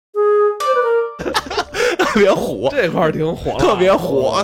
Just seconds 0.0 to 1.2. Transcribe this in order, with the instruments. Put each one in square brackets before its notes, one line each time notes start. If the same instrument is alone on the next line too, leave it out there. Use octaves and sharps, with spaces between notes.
[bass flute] G#4
[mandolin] D5
[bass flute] C5
B4
A#4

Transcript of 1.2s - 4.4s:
特别火，这块儿挺火，特别火。